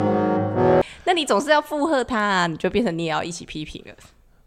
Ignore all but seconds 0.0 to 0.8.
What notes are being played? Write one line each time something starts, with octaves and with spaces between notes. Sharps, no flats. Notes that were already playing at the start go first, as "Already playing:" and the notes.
Already playing: G#2 D#3 F#3
E2 B2 F#3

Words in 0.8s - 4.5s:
那你总是要附和他，啊，你就变成你也要一起批评了。